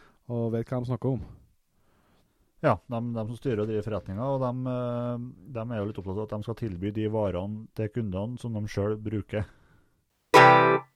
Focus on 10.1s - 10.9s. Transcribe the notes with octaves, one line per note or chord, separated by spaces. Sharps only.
C3 E3 G3 G4 A4 B4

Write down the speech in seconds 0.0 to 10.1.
og vet hva de snakker om. Ja, de, de som styrer og driver forretninga, og de, eh, de er jo litt opptatt av at de skal tilby de varene til kundene som de sjøl bruker.